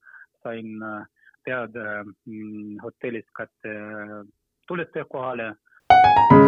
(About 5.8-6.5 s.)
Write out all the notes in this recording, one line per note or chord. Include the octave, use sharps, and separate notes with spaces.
F#5
G#5
A#5
C#3 G#3 B5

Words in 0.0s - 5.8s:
sain teada hotellis, kas tulete kohale,